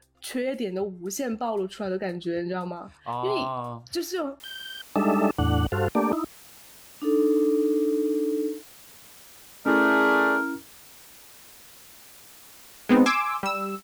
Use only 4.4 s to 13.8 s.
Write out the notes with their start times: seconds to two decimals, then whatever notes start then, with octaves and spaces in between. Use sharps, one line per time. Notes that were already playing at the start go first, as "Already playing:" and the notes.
4.44 G6
4.96 G3 G#3 D4 D#4 A4 E5
5.38 E2 A2 D4 F#5
5.72 G2 F#4 A4 C5 F5
5.95 A3 A#3 D4 G4 D5
6.13 D#4 E4
7.02 D4 D#4 A4
9.66 A3 C#4 E4 G#4 A#4 D5
12.89 G#3 B3 C4 D#4
13.06 G#5 C6 D6 E6
13.43 G3 E6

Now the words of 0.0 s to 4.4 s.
缺点都无限暴露出来的感觉，你知道吗？因为就是